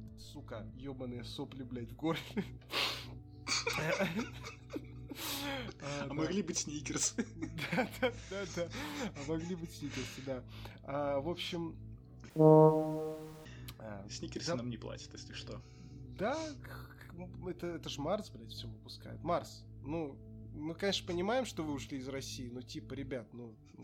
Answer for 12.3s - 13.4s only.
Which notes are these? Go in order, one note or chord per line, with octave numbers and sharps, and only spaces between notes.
D#3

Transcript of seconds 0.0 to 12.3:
сука, ебаные сопли, блядь, в горле. А, а могли быть сникерсы. Да, да, да, да. А могли быть сникерсы, да. А, в общем...